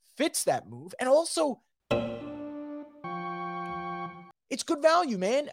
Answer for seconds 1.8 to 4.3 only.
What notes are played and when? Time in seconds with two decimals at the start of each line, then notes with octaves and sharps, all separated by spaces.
1.91 A#2 C4
2.21 D4
3.04 F3 G5 C#6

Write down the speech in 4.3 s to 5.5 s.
it's good value, man.